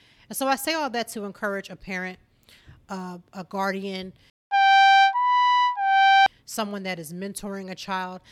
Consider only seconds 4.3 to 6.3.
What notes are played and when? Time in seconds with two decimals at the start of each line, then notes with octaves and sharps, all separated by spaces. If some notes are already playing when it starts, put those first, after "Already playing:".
4.54 G5
5.16 B5
5.78 G5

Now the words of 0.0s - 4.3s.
and so I say all that to encourage a parent, uh, a guardian,